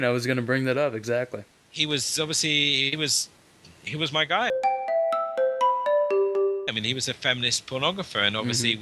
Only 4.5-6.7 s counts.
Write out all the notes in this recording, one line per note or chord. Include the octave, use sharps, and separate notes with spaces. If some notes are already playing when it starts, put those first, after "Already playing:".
Already playing: C5
G5
E5
E6
C5
B5
D5
G4
G4